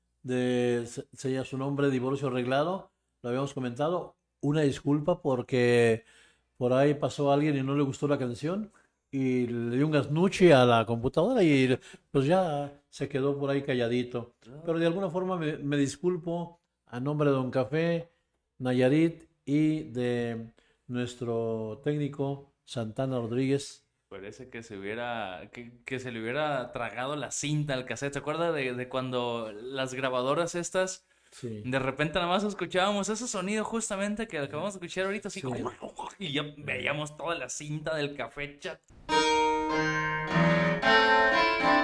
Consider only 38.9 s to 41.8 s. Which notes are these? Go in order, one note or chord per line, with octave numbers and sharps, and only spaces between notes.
D#4 A#4
D#3 C5
E2 F#3
A3 C4 C#4
E4 F4
C4 D4 E4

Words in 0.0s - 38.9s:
de se- se llama su nombre Divorcio Arreglado, lo habíamos comentado. Una disculpa porque por ahí pasó alguien y no le gustó la canción y le dio un gasnuche a la computadora y pues ya se quedó por ahí calladito. Pero de alguna forma me, me disculpo a nombre de Don Café, Nayarit y de nuestro técnico Santana Rodríguez. Parece que se hubiera, que, que se le hubiera tragado la cinta al cassette. ¿Se acuerda de, de cuando las grabadoras estas, Sí. de repente nada más escuchábamos ese sonido justamente que acabamos de escuchar ahorita, así Sí. como, y ya veíamos toda la cinta del café